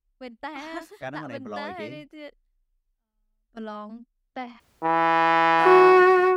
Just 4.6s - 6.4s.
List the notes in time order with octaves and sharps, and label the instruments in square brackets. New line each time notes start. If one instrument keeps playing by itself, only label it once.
[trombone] E3
[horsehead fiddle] F#4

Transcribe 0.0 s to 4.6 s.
វិញតែកាលហ្នឹងអត់ប្រឡងអីគេទៀតប្រឡងតែ